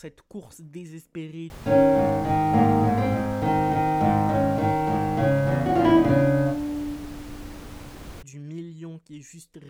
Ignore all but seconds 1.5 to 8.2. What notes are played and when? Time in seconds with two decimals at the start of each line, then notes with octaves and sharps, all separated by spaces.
1.66 D#3 C#4
1.95 G#2
2.25 D#3
2.53 G#2 A#3
2.83 G#2
2.98 C4
3.12 G#2
3.42 D#3
3.71 D#3
4.01 G#2
4.29 D#3 C#4
4.58 D#3
4.87 G#2
5.17 C#3
5.47 E2
5.66 F#4
5.75 E2 F4
5.85 E4
5.95 D#4
6.05 C#3 D4